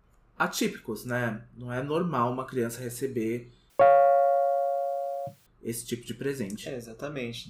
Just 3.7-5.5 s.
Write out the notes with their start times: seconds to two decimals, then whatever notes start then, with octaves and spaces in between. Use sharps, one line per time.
3.79 C#5 F5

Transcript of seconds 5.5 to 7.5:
esse tipo de presente. É, exatamente.